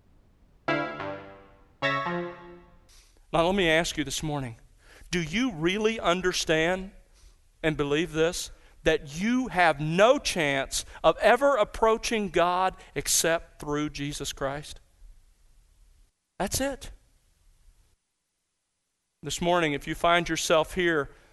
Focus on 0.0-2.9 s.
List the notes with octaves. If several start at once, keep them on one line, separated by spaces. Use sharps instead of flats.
D2 E4 F5
G2
C#3 C#5 E5 A6 A#6
F3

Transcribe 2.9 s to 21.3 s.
Now, let me ask you this morning do you really understand and believe this? That you have no chance of ever approaching God except through Jesus Christ? That's it. This morning, if you find yourself here